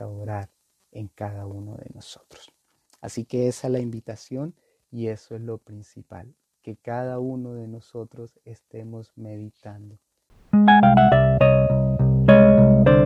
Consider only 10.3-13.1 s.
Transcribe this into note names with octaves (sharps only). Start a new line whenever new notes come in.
G#3
F#5 G#5
C2 F5 G5
E5 F#5
C2 D5 E5
C2 C#5 D#5
C2
C2
G#3 C#5 D#5
C2
D3 C5 D5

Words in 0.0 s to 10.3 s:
a orar en cada uno de nosotros. Así que esa es la invitación y eso es lo principal, que cada uno de nosotros estemos meditando